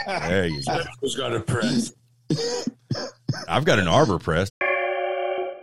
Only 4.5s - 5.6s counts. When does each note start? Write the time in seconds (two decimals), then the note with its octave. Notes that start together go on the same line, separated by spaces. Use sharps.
4.61 F#4 C#5 D5 F5 G5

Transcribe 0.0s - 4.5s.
There you go. Who's got a press? I've got an arbor press.